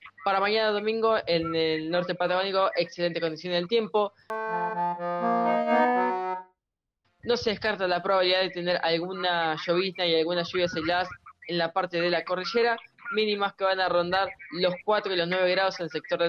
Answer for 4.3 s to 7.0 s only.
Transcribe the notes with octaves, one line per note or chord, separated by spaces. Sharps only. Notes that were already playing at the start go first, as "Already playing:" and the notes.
Already playing: A3
F3
F3
F3
A#3
D#4
B3
F#3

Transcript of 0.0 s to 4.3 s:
Para mañana domingo en el norte patagónico, excelente condición del tiempo.